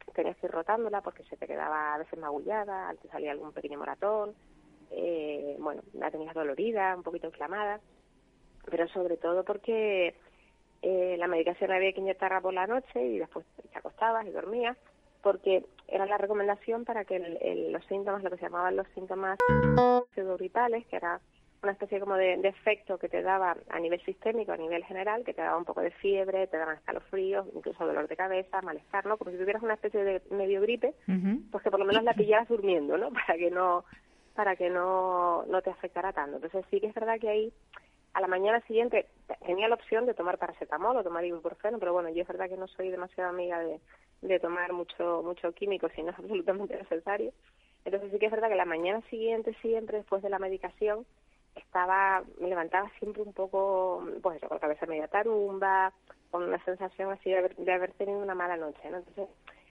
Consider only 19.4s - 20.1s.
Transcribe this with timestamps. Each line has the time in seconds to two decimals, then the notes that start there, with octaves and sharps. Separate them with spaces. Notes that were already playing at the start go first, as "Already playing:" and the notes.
Already playing: B4
19.49 D2
19.63 D2
19.78 B3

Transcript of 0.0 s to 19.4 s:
tenías que ir rotándola porque se te quedaba a veces magullada, te salía algún pequeño moratón, eh, bueno, la tenías dolorida, un poquito inflamada pero sobre todo porque eh, la medicación había que inyectarla por la noche y después te acostabas y dormías, porque era la recomendación para que el, los síntomas, lo que se llamaban los síntomas